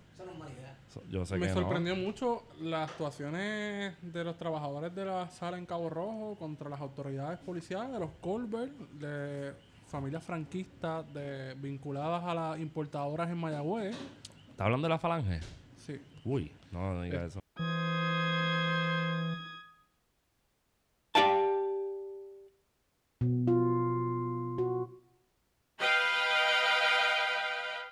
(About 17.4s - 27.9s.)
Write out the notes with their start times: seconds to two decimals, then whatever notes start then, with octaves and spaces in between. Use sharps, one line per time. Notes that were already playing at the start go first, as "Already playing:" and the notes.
17.59 E3 C5 D#6 G#6
21.15 G4 D5 F5 G5 A5
23.21 B2
23.48 F4
24.58 F#4
25.80 B4 D#5 F5 G5